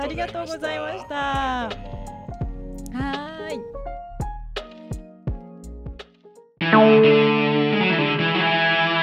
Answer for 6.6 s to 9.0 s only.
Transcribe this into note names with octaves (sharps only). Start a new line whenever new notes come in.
E3
D3 A3
D3
G#3
F#3
E3
D3 G#3
E3
F#3
E3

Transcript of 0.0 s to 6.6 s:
はい、ありがとうございました。はい。